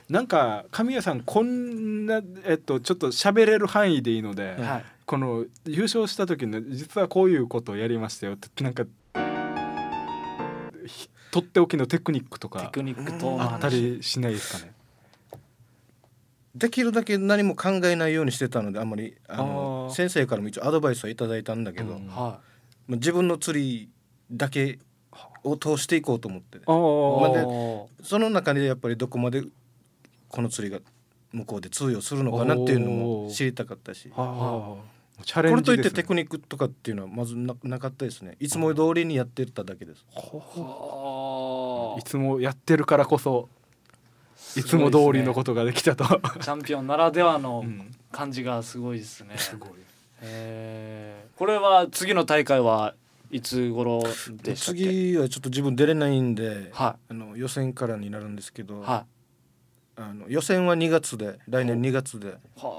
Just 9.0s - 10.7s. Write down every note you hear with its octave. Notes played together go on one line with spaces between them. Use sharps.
D#3 F#3 A#3 D4 F#5
F#5
G#5
G#5
A5
A#5
A#5
D3 F3 A#3 A5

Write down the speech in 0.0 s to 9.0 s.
なんか神谷さんこんな、えっと、ちょっと喋れる範囲でいいので、はいこの優勝した時の実はこういうことをやりましたよってなんか